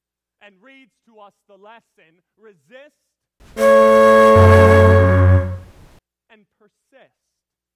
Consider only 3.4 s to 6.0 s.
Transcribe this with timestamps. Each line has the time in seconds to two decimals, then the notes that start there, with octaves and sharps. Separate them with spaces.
3.59 A3 C#5
4.36 F#2